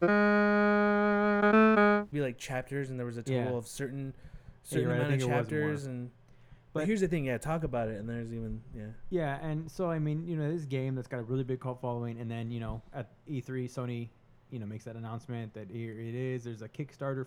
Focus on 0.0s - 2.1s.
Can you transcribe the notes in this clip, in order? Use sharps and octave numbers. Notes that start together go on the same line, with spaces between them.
F3
G#3
G#3
A3
G#3